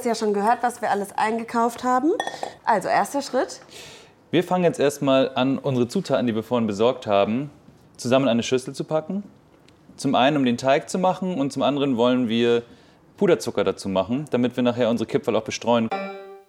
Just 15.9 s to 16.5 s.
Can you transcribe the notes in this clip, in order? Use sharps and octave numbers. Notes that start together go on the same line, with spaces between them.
G3 G4